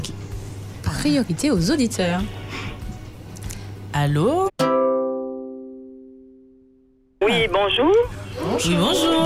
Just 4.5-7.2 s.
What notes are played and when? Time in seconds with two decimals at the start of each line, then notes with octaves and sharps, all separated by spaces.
4.59 C4 E4 G4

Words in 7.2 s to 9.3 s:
Oui, bonjour. Oui, bonjour.